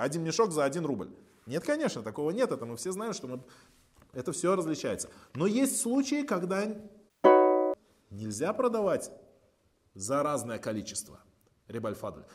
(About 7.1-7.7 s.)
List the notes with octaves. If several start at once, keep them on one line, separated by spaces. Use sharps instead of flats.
D#4 F#4 B4 C#5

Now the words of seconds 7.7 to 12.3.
нельзя продавать за разное количество. Рибальфадль.